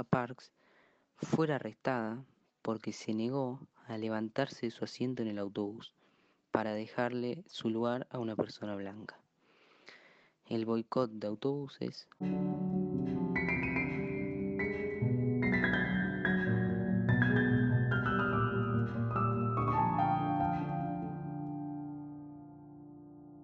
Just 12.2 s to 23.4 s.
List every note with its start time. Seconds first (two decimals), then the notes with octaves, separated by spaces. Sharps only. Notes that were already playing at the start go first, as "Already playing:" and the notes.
Already playing: D3 F#3
12.32 D3
12.52 F#3
12.73 F#3
12.93 C3
13.15 F3
13.35 F3 B6 C#7
13.49 C7 D7
13.56 C3
13.63 C#7 D#7
13.76 D3 C7 D7
13.97 G3
14.18 G3
14.40 G3
14.59 G#3 B6 C#7
14.80 G#3
15.01 B2
15.22 G#3
15.42 F#3 A#6 C7
15.52 A6 B6
15.63 D3 G#6 A#6
15.73 G6 A6
15.84 F#3
16.05 F#3
16.25 F#3 G#6 A#6
16.46 A#2
16.68 A#2
16.88 F#3
17.08 B2 A6
17.22 G#6
17.29 G#3
17.36 G6 A6
17.50 B2
17.70 B2
17.91 G3 F6 G6
18.06 E6 F#6
18.12 G3
18.19 D#6 F6
18.33 A#2 D6 E6
18.53 G3
18.74 A#2
18.95 A#2
19.11 D#6
19.15 G3 D6 E6
19.36 A#2
19.57 D3 C#6 D#6
19.68 C#6 D#6
19.73 A5
19.78 F3 G#5 A#5
19.98 D3 F5 G5
20.19 D3
20.40 F3 F5 G5
20.61 D3
20.81 D3
21.02 D3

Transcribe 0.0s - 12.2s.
Parks fuera arrestada porque se negó a levantarse de su asiento en el autobús para dejarle su lugar a una persona blanca. El boicot de autobuses